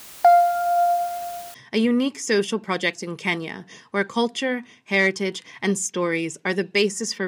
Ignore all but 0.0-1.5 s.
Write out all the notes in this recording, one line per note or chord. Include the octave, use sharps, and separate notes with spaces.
F5